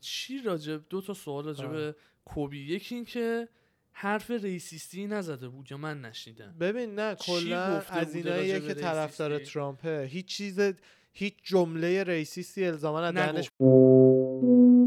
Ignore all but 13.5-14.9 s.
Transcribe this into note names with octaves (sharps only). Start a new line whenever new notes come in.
C3
B3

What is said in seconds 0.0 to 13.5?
چی راجب دو تا سوال راجب آه. کوبی. یکی این که حرف racist ی نزده بود یا من نشنیدم. ببین نه کلا از به که طرفدار؟ ترامپه هیچ چیز هیچ جمله ریسیستی الزاما از دهنش.